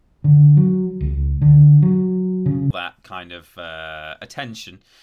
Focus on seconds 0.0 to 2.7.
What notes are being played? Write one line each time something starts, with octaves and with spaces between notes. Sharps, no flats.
D3
F#3
C#2
D3
F#3
C#3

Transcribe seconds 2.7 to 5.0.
that kind of uh, attention.